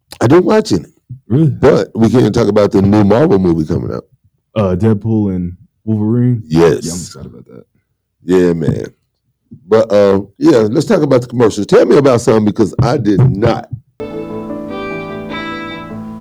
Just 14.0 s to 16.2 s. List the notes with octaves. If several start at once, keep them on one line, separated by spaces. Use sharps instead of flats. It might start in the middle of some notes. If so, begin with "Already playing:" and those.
Already playing: A2 B3 D4 A4
E3
A2
D4
B3 G4
E3
A2
D4 E4
B3
E3
A2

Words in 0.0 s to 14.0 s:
I didn't watch it, Really? but we can't talk about the new Marvel movie coming out. Uh, Deadpool and Wolverine. Yeah, I'm excited about that. Yeah, man. But uh, yeah, let's talk about the commercials. Tell me about something because I did not.